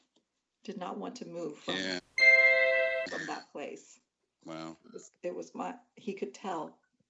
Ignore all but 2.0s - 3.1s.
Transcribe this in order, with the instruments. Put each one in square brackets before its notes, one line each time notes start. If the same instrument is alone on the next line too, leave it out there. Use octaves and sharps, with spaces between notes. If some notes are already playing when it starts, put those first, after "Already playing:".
[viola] C5 E5 [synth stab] C7